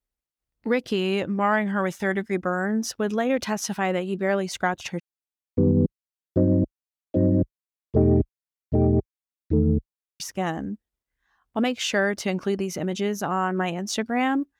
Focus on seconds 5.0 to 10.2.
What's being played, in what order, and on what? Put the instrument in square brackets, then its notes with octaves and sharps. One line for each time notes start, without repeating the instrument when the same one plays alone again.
[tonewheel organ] F#2 D#3 G3 B3
G2 F#3 C4 D#4
G2 F#3 C4 D#4
E2 B2 A3 D#4 G4
E2 B2 A3 D#4 G4
E2 D#3 A3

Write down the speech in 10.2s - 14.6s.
skin. I'll make sure to include these images on my Instagram